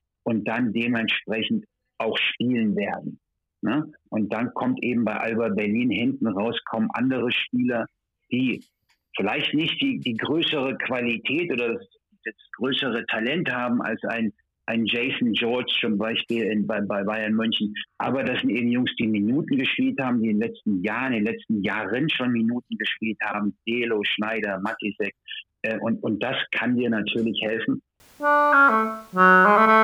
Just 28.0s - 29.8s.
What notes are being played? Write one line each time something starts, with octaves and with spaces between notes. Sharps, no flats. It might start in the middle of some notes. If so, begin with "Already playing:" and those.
D4
C#4
A3
F#3
G#3
A3
A3